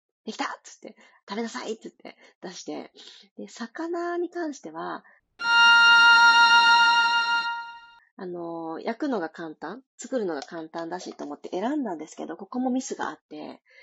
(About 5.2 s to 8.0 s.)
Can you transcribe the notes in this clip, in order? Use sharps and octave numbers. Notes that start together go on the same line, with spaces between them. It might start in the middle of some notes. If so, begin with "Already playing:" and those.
A#5 F6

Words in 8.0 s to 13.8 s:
あの、焼くのが簡単作るのが簡単だしと思って選んだんですけど、ここもミスがあって、